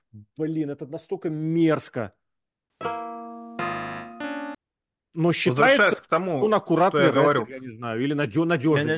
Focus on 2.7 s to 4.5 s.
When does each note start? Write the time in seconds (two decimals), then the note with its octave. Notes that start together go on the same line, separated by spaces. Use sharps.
2.81 A#3 E4 E5
3.59 G#1 F4 D#6
4.20 C#4 D4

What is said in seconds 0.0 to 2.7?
Блин, это настолько мерзко.